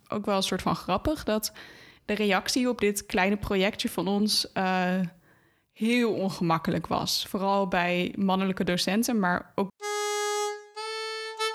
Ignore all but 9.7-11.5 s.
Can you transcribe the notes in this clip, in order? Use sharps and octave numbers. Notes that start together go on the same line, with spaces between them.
G#4
A4
A4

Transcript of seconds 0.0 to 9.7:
ook wel een soort van grappig dat de reactie op dit kleine projectje van ons uh, heel ongemakkelijk was. Vooral bij mannelijke docenten, maar ook